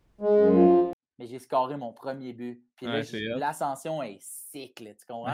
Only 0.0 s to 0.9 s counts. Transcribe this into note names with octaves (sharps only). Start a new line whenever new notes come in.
G#3
F#2
F3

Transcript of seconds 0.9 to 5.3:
mais j'ai scoré mon premier but. Puis là, Ouais, l'ascension est sick, là, tu comprends?